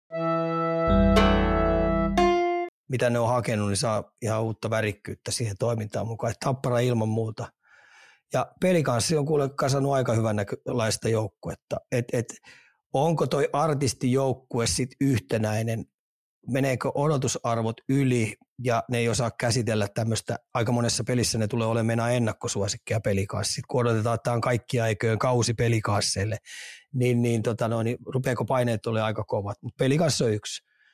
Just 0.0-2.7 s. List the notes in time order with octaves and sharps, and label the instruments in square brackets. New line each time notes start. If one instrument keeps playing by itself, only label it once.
[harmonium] E3 E5
[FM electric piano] G1 E2 G3
[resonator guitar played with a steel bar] G2 F#3 A3
F4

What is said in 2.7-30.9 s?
mitä ne on hakenut, niin saa ihan uutta värikkyyttä siihen toimintaan mukaan. Et Tappara ilman muuta. Ja pelikanssi on kuule kasannut aika hyvän näkölaista joukkuetta. Et, et, onko toi artistijoukkue sit yhtenäinen, meneekö odotusarvot yli ja ne ei osaa käsitellä tämmöistä, aika monessa pelissä ne tulee olemaan enää ennakkosuosikkeja pelikanssi. Kun odotetaan, että tämä on kaikki aikojen kausi pelikansseille, niin, niin, tota no, niin rupeako paineet ole aika kovat. Mutta pelikanssi on yksi.